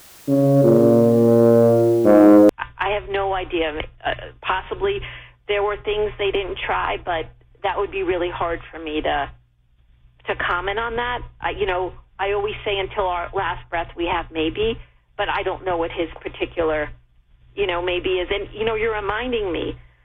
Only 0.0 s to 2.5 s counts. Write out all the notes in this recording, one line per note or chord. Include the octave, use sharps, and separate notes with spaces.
C#3
A#2
G#2